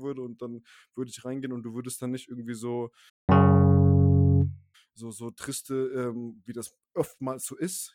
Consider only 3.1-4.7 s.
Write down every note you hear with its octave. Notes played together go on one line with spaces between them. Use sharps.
F#2 C#3